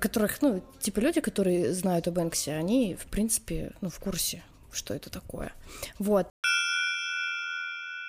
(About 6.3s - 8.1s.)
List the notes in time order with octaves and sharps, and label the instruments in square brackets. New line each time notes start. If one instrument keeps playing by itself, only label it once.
[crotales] F6 F#6 D7 E7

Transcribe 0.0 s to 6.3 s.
которых, ну, типа люди, которые знают о Бэнксе, они, в принципе, ну, в курсе, что это такое. Вот,